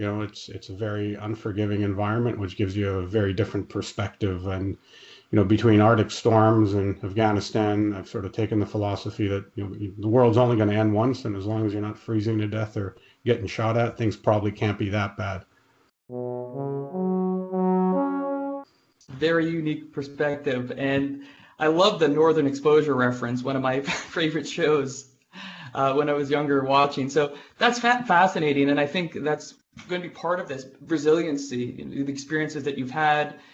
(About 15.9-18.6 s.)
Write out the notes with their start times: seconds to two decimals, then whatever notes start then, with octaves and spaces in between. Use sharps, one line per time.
16.10 B2
16.52 C#3
16.92 F#3
17.52 F#3
17.94 C#4
18.27 C#4